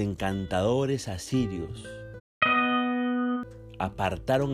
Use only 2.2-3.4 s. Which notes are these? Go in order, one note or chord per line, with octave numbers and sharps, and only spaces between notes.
B3 D#5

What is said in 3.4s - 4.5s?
apartaron